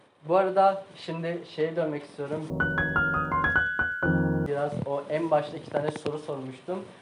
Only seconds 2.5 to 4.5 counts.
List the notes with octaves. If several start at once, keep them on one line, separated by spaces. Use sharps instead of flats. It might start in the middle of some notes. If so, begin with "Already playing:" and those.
Already playing: F1 C3 D#3 F#3
F#6
G#6
F6
D#6
C6
G#6
F#6
F#6
F2 D#3 A#3 F#6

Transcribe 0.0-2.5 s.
bu arada şimdi şeye dönmek istiyorum.